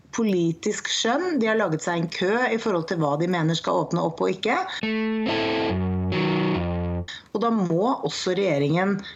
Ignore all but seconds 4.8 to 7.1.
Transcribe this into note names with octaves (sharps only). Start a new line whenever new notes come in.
A3
C4 E4 A4
F#2
D#3 F#3
F2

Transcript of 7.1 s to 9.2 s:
Og da må også regjeringen